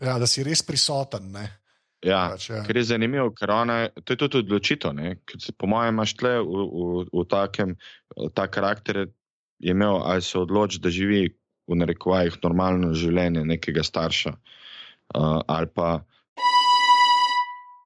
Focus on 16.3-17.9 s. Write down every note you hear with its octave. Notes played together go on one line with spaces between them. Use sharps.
B5